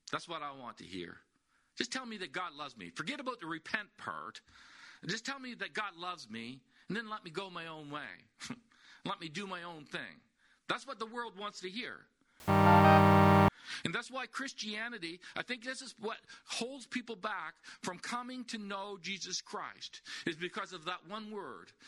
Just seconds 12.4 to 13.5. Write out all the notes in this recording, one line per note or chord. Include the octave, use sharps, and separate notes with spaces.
G2 D#3 G3
F5 A5
D#5 G5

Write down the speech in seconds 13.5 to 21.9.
And that's why Christianity, I think this is what holds people back from coming to know Jesus Christ, is because of that one word.